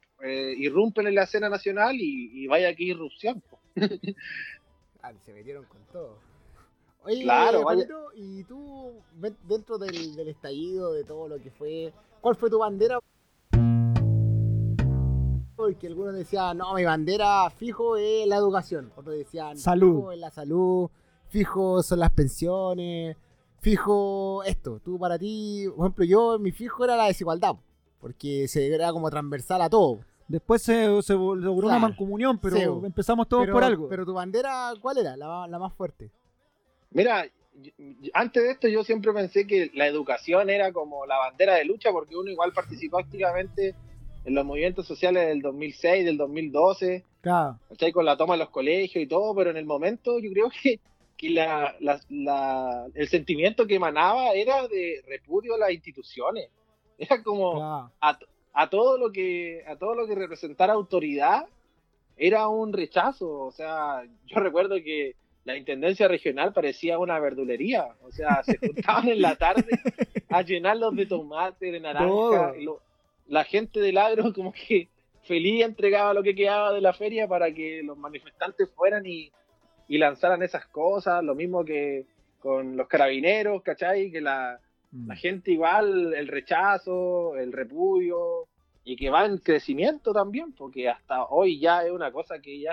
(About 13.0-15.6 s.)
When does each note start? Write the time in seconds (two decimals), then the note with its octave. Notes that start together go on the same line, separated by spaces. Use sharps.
13.53 A#2
13.96 A1
14.79 C2